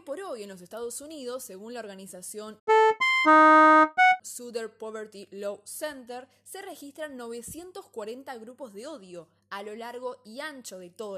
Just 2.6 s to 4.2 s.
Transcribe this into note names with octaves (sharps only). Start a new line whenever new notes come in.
A4
C6
D#4
F#5